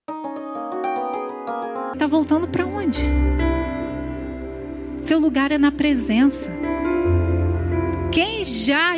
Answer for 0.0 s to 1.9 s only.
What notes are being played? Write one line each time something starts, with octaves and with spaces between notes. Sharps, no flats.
D#4
C#4
D#5
A#3
F#4
G5
B3
G#4
B4
A#3
G#4
C4